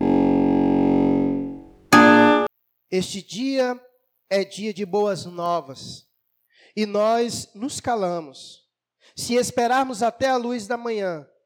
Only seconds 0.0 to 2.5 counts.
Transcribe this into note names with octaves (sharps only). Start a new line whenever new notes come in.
F#1
A#2 D4 G#4